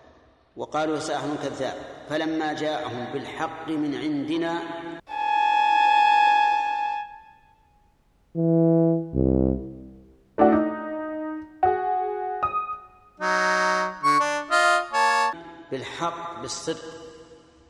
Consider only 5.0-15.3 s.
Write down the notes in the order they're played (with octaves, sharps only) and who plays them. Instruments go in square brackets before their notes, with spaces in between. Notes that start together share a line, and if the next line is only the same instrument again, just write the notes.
[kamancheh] G#5 A5
[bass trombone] E3
C2
[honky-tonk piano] A3 D4 E4 F#4
D#4
F#4 G#4
D#6
[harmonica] F#3 D#4
D3 C#6
D4
F4 D#5
A#3 C#5 A5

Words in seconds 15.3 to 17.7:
بالحق بالصدق